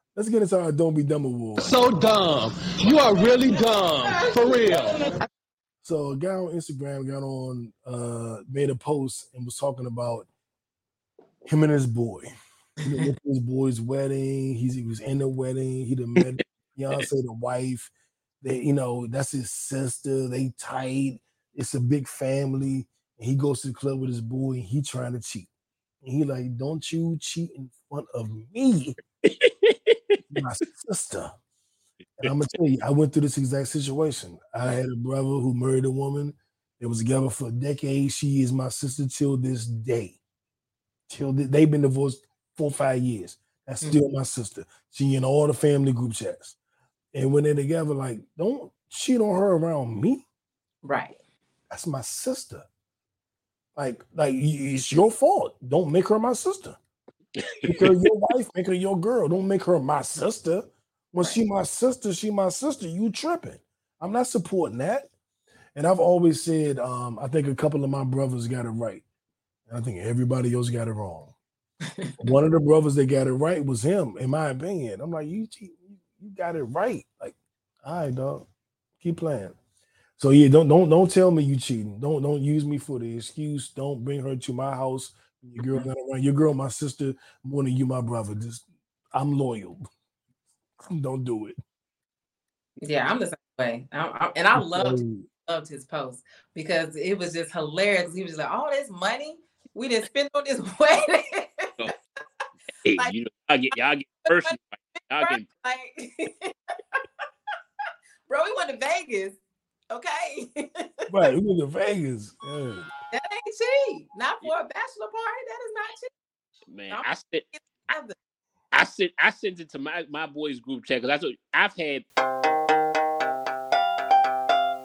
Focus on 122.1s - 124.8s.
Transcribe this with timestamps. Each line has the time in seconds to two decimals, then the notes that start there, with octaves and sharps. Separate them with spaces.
122.17 C3 C5
122.43 D#3
122.69 D#3
122.95 D#3
123.20 C3
123.46 C3
123.72 G3 F5
123.98 C3
124.11 G5
124.24 C3
124.49 C3 F5